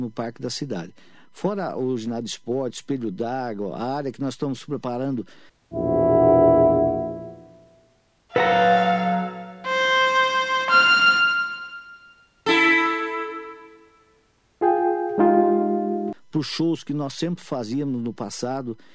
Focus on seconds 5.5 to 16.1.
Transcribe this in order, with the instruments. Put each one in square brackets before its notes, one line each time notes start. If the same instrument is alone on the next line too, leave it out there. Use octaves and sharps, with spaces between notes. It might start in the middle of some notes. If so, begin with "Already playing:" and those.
[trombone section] A#1 E2 B2 E4 F#4
[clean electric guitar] F#3 A4 [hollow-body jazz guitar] B4 F#5 A#5 [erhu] F5
[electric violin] C5
F6
[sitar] E4 A4
[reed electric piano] F4 G#4 G5
G#3 D#4 F4 G4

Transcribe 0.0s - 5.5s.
no Parque da Cidade. Fora o ginásio esporte, espelho d'água, a área que nós estamos preparando